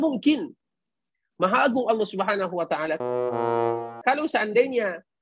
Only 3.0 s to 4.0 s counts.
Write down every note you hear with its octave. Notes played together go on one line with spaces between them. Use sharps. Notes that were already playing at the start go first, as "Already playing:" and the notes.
Already playing: B2
A#2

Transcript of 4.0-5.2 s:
kalau seandainya